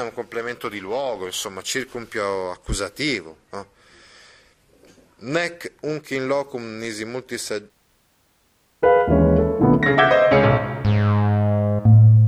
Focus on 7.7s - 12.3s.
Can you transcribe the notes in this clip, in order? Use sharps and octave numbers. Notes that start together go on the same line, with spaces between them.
G#4 B4 F5
D#2 E3 G#3 C#4
A4
B1 A#2 D3 A3 B3
C#3 A#6
E5 F#5 D6 E6 G6 G#6
C5 D#5
C#2 C#4 G#4 C#7
B1
G#2
A2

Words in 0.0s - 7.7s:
è un complemento di luogo, insomma, circum più accusativo. No? Nec unc in locum nisi multis